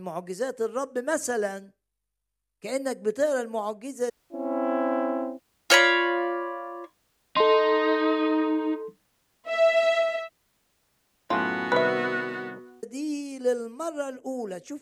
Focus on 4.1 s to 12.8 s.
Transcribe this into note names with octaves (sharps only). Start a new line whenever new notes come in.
C4 C#4 E4
F4 C#5 D5 B5
D#4 A4 C6
E5
F#2 A2 B3 F4 F#4
C2 D#3 B4 E5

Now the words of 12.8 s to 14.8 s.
دي للمرة الأولى. تشوف